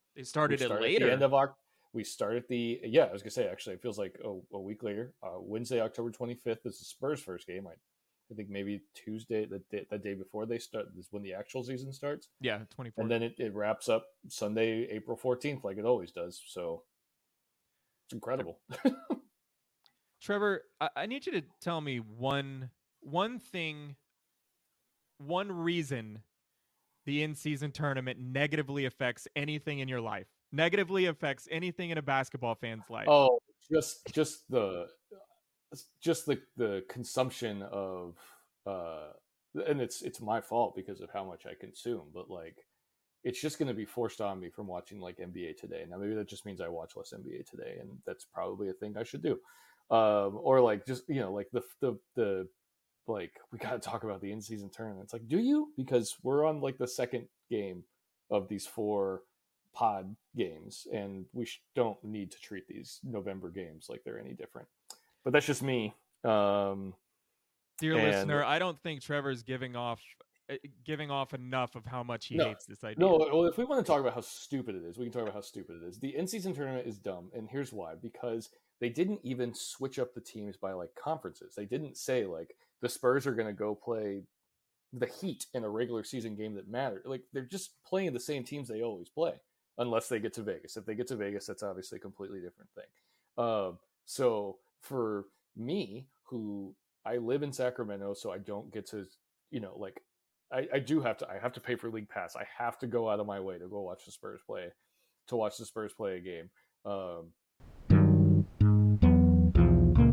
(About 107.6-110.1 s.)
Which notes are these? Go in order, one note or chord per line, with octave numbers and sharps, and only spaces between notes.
G2 D#3 F#3
G#2
E2 F#3 B3
B1 E2 F3
C#2 A#2 A#3